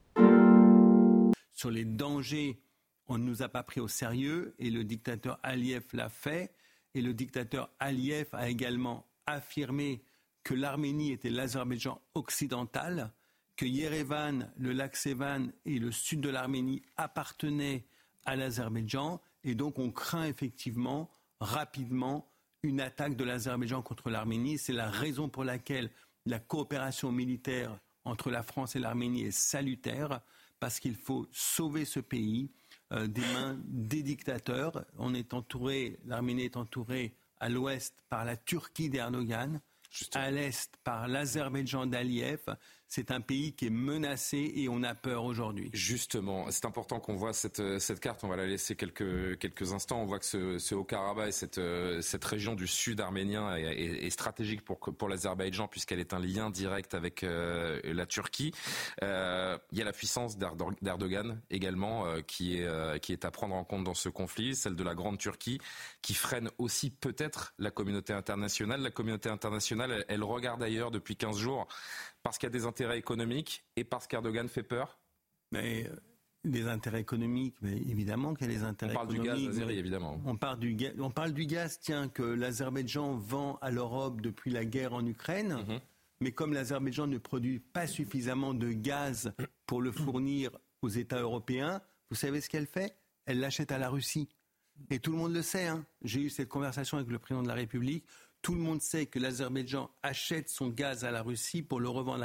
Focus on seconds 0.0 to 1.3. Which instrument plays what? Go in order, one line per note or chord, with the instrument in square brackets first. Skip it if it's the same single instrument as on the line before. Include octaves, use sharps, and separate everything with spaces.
[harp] G3 A#3 F4 A4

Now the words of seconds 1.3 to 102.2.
sur les dangers. On ne nous a pas pris au sérieux et le dictateur Aliyev l'a fait. Et le dictateur Aliyev a également affirmé que l'Arménie était l'Azerbaïdjan occidental, que Yerevan, le lac Sevan et le sud de l'Arménie appartenaient à l'Azerbaïdjan. Et donc on craint effectivement rapidement une attaque de l'Azerbaïdjan contre l'Arménie. C'est la raison pour laquelle la coopération militaire entre la France et l'Arménie est salutaire parce qu'il faut sauver ce pays euh, des mains des dictateurs. On est entouré, l'Arménie est entourée à l'ouest par la Turquie d'Erdogan, à l'est par l'Azerbaïdjan d'Aliyev. C'est un pays qui est menacé et on a peur aujourd'hui. Justement, c'est important qu'on voit cette, cette, carte. On va la laisser quelques, quelques instants. On voit que ce, ce Haut-Karabakh et cette, cette région du sud arménien est, est, stratégique pour, pour l'Azerbaïdjan puisqu'elle est un lien direct avec euh, la Turquie. Euh, il y a la puissance d'Erdogan également euh, qui, est, euh, qui est à prendre en compte dans ce conflit, celle de la Grande Turquie, qui freine aussi peut-être la communauté internationale. La communauté internationale, elle, elle regarde ailleurs depuis 15 jours parce qu'il y a des intérêts économiques et parce qu'Erdogan fait peur mais, euh, Des intérêts économiques, mais évidemment qu'il y a des intérêts économiques. On parle du gaz azéri, évidemment. On parle, du gaz, on parle du gaz, tiens, que l'Azerbaïdjan vend à l'Europe depuis la guerre en Ukraine. Mhm. Mais comme l'Azerbaïdjan ne produit pas suffisamment de gaz pour le fournir aux États européens, vous savez ce qu'elle fait? Elle l'achète à la Russie. Et tout le monde le sait. Hein. J'ai eu cette conversation avec le président de la République. Tout le monde sait que l'Azerbaïdjan achète son gaz à la Russie pour le revendre